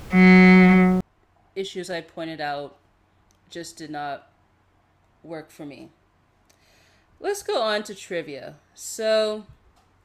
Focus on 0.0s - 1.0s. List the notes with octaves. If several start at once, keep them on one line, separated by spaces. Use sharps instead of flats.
F#3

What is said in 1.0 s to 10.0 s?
issues i pointed out just did not work for me let's go on to trivia so